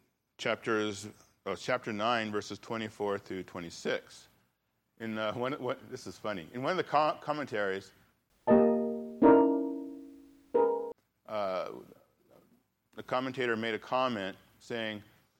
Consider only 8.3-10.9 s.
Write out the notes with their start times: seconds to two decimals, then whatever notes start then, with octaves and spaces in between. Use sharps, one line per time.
8.47 A#3 G4 A#4 D#5 A5
9.22 C#4 D#4 E4 A4 A#4 D5
10.54 G#4 A#4 B4